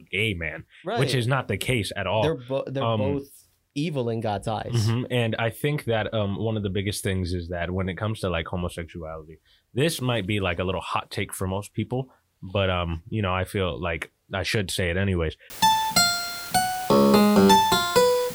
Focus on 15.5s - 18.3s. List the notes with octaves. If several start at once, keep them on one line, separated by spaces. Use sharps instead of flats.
A5
F5
F#5
C#2
G#3
G2
A5
F4
B4